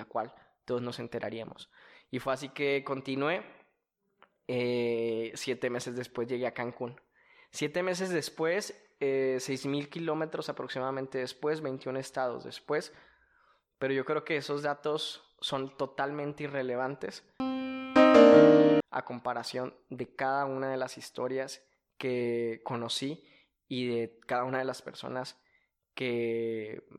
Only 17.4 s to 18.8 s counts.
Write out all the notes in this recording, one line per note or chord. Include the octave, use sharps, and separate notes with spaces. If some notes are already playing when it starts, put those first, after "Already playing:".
Already playing: C4
C4 D#4
A#3 D4
D#3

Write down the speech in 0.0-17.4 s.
cual todos nos enteraríamos. Y fue así que continué. Eh, siete meses después llegué a Cancún. Siete meses después eh, 6.000 kilómetros aproximadamente después, 21 estados después, pero yo creo que esos datos son totalmente irrelevantes